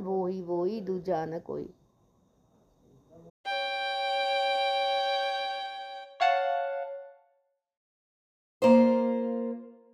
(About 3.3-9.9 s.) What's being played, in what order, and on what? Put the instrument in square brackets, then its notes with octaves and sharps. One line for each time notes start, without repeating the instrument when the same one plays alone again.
[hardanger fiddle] C#5 G5
[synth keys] C#5 F5 F#5 A5
[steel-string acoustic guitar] A#3 F4 C5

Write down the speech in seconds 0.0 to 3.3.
वो ही वो ही, दूजा न कोई।